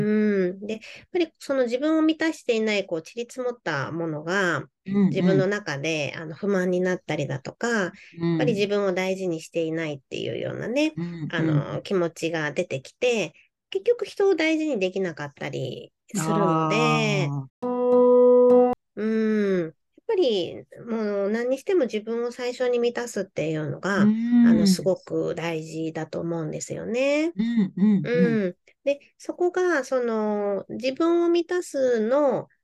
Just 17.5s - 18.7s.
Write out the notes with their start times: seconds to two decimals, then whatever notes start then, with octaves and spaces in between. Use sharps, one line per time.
17.62 B3
17.92 B3
18.50 B3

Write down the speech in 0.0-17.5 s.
うん。で、やっぱりその自分を満たしていない、こう、散り積もったものが、自自分の中で、あの、不満になったりだとか、やっやぱり自分を大事にしていないっていうようなね、あの、気持ちが出てきて、結局人を大事にできなかったりするので、